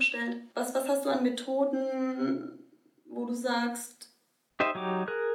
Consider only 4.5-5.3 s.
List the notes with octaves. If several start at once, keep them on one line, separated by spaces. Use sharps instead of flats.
D#4 G4 C5 D#5 E5
F#3 D#4 G4 D6
G#4 A#4 F#6